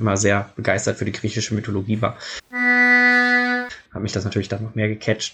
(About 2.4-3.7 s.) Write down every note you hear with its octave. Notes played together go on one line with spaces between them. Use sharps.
B3 B6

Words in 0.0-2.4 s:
immer sehr begeistert für die griechische Mythologie war,